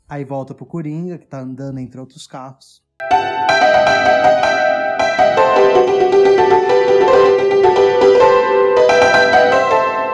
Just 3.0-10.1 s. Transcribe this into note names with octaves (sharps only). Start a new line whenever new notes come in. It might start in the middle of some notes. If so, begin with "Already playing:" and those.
Already playing: E5 G5
F#5 A5
E5 G5
D#5 F#5
D#5 F#5
E5 G5
D#5 F#5
D#5 F#5
E5 G5
E5 G5
D#5 F#5
A4 C5
G4 B4
F#4
G4
F#4
G4
G4
F#4 A4
F#4 A4
G4 B4
G4
F#4 A4
C5
G4 B4
G4
G4
G4
F#4 A4
G4 B4
G4 B4
B4
A4 C5
B4 D#5
E5 G5
E5 G5
E5 G5
D#5 F#5
C5 E5
A4 C5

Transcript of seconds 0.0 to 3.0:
Aí volta pro Coringa, que tá andando entre outros carros.